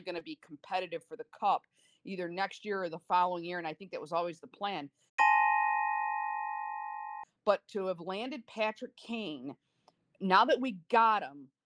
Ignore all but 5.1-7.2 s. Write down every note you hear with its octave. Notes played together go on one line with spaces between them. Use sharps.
G#5 A5 C6 A#6 D#7